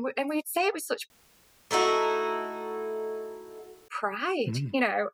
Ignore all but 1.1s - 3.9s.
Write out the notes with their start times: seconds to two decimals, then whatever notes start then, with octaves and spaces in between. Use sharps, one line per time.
1.71 A3 D#4 E4 F#4